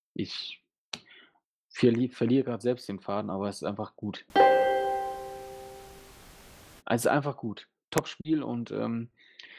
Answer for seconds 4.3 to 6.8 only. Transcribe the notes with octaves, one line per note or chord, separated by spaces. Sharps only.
G4 C5